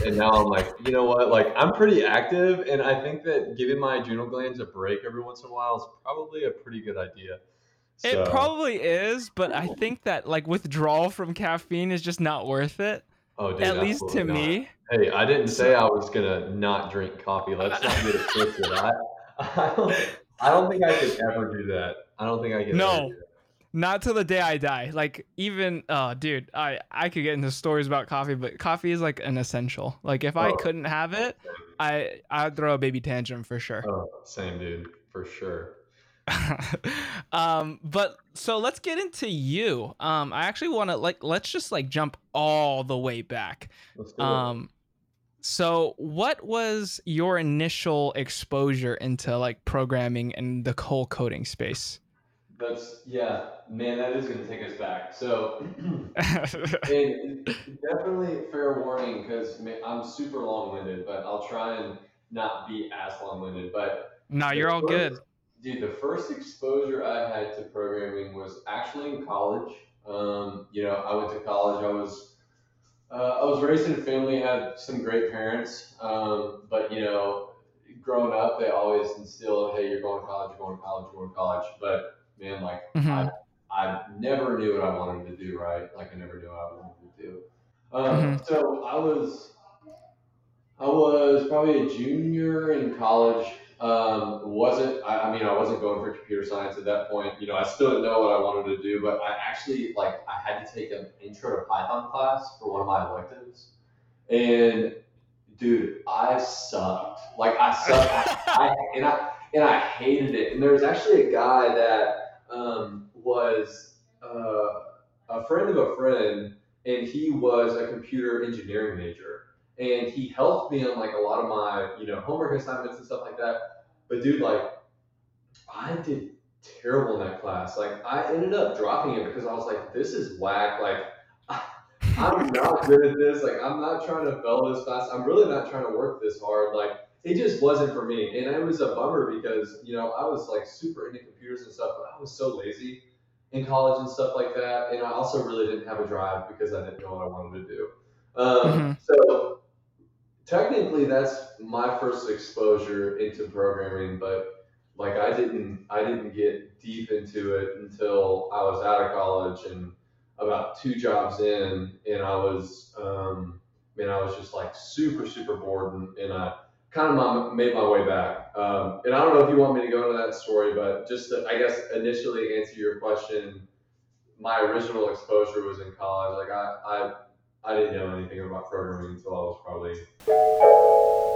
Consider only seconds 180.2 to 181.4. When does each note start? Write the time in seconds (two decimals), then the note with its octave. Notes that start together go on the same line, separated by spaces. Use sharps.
180.27 A4 D#5 F#5
180.60 A4 B4 C#5 D5 E5 G#5